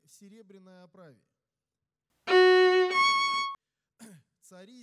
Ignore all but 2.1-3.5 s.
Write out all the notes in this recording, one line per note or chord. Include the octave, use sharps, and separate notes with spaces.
F#4
C#6